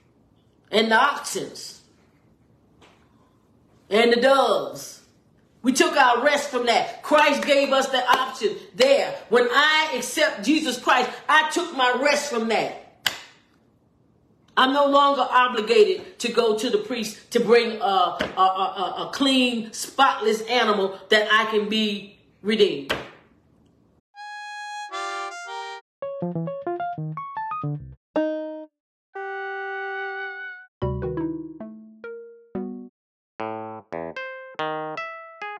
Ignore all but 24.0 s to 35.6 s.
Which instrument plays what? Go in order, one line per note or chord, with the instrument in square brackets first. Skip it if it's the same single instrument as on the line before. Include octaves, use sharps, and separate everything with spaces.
[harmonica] G#5
F4 G4 D5
F5
G4 A#4
[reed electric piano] C#5
F3
E3
C#5
F4
F5
D#3
C#6
A5
D#6
D3
C2
[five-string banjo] D#4
[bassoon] G4 [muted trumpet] F#5
[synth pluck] D2 C3 G3 F#4 B5
D#3 F#4 B4
D#4 E4
A3
A#4
G3 B3 F#4
[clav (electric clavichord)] A2
E2
C5
D#3
E5
G#4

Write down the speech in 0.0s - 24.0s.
and the oxen and the doves we took our rest from that. Christ gave us the option there. When I accept Jesus Christ, I took my rest from that. I'm no longer obligated to go to the priest to bring a, a, a, a clean, spotless animal that I can be redeemed.